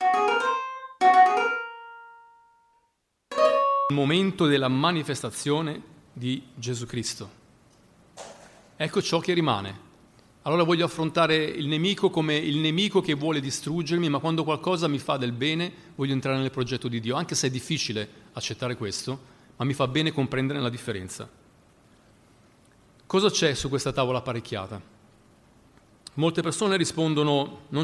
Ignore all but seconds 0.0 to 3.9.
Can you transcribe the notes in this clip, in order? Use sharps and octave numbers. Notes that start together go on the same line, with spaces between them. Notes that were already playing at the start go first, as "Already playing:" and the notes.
F#4
G#4
A#4
C5
F#4
F#4
G#4
A#4
C#5
D#5
C#5